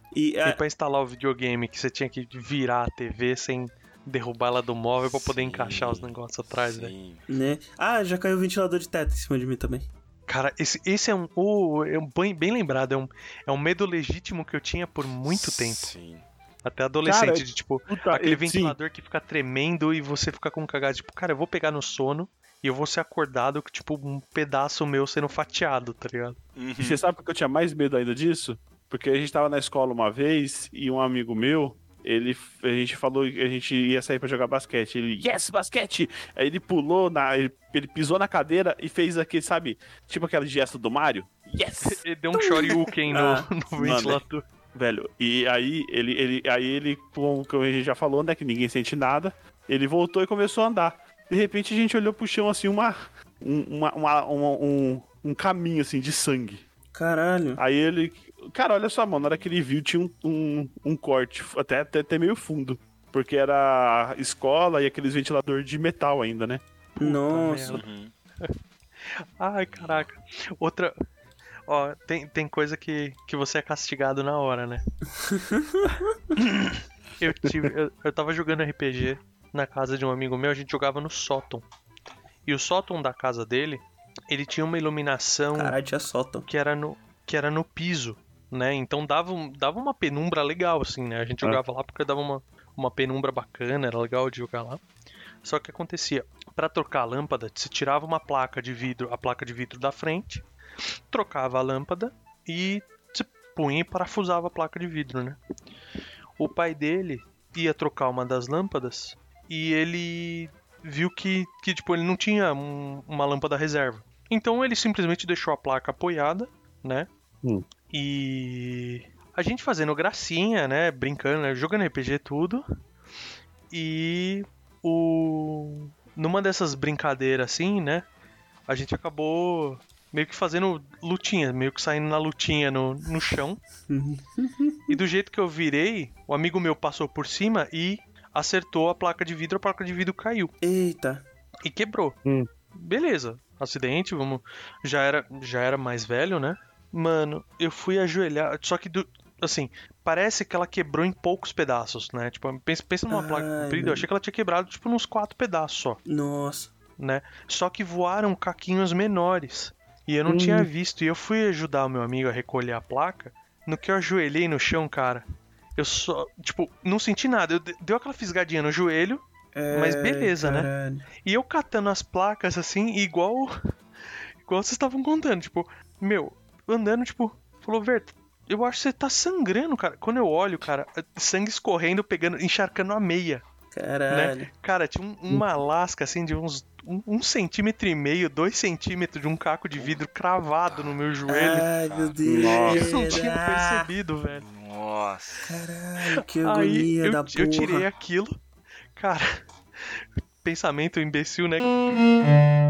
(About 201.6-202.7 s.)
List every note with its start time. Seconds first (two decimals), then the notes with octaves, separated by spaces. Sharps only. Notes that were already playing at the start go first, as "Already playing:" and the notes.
Already playing: B3
201.93 A#3
202.25 D3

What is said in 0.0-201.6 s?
E E a, pra instalar o videogame que você tinha que virar a TV sem derrubar ela do móvel pra poder Sim, encaixar os negócios atrás, velho. Sim. né? Ah, já caiu o ventilador de teto em cima de mim também. Cara, esse, esse é um. oh, é um bem, bem lembrado, é um, é um medo legítimo que eu tinha por muito tempo. Sim. Até adolescente, Cara, de tipo, Puta, aquele e- ventilador que fica tremendo e você fica com cagada, tipo, cara, eu vou pegar no sono e eu vou ser acordado com, tipo, um pedaço meu sendo fatiado, tá ligado? Uhum. E você sabe por que eu tinha mais medo ainda disso? Porque a gente tava na escola uma vez e um amigo meu, ele, a gente falou que a gente ia sair pra jogar basquete. Ele, yes, basquete! Aí ele pulou, na, ele, ele pisou na cadeira e fez aquele, sabe, tipo aquele gesto do Mario. Yes! Ele deu um shoryuken no, Ah, no ventilador. Velho, e aí ele, ele, aí ele, como a gente já falou, né, que ninguém sente nada, ele voltou e começou a andar. De repente a gente olhou pro chão assim, uma, um, uma, uma- uma- um, um caminho assim de sangue. Caralho. Aí ele. Cara, olha só, mano, na hora que ele viu, tinha um, um, um corte, até, até, até meio fundo. Porque era escola e aqueles ventilador de metal ainda, né? Nossa. Uhum. Ai, caraca. Outra. Ó, tem, tem coisa que, que você é castigado na hora, né? eu tive. Eu, eu tava jogando RPG na casa de um amigo meu, a gente jogava no sótão. E o sótão da casa dele, ele tinha uma iluminação Caralho, tinha sótão. que era no, que era no piso, né? Então dava, dava uma penumbra legal, assim, né? A gente jogava lá porque dava uma, uma penumbra bacana, era legal de jogar lá. Só que acontecia, Pra trocar a lâmpada, se tirava uma placa de vidro, a placa de vidro da frente, trocava a lâmpada e se punha e parafusava a placa de vidro, né? O pai dele ia trocar uma das lâmpadas e ele viu que, que tipo, ele não tinha um- uma lâmpada reserva. Então ele simplesmente deixou a placa apoiada, né? Hum. E a gente fazendo gracinha, né? Brincando, né? jogando RPG e tudo. E o numa dessas brincadeiras assim, né? A gente acabou meio que fazendo lutinha, meio que saindo na lutinha no, no chão. e do jeito que eu virei, o amigo meu passou por cima e acertou a placa de vidro, a placa de vidro caiu Eita. e quebrou. Hum. Beleza, acidente, vamos. Já era, já era mais velho, né? Mano, eu fui ajoelhar, só que do, assim, parece que ela quebrou em poucos pedaços, né? Tipo, pensa, pensa numa Ai, placa comprida, eu achei que ela tinha quebrado tipo nos quatro pedaços só, Nossa. né? Só que voaram caquinhos menores. E eu não tinha visto, e eu fui ajudar o meu amigo a recolher a placa. No que eu ajoelhei no chão, cara, eu só, tipo, não senti nada. Eu de- deu aquela fisgadinha no joelho, É, Mas beleza, né? caralho. e eu catando as placas assim, igual. Igual vocês estavam contando, tipo, meu, andando, tipo, falou, Verta, eu acho que você tá sangrando, cara. Quando eu olho, cara, sangue escorrendo, pegando, encharcando a meia, Caralho. né? Cara, tinha um- uma lasca assim de uns um, um centímetro e meio, dois centímetros de um caco de vidro cravado no meu joelho. Ai, meu Deus. Nossa. eu não tinha percebido, velho. Nossa. Caralho, que Aí agonia eu, da eu porra. tirei aquilo, cara. Pensamento imbecil, né?